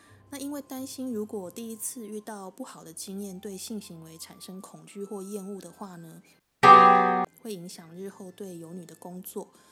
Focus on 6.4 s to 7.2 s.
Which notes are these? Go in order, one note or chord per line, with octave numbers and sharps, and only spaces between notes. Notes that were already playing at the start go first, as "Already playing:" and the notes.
F#3 B3 G4 G#4 G5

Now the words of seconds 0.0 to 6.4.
那因为担心，如果第一次遇到不好的经验，对性行为产生恐惧或厌恶的话呢，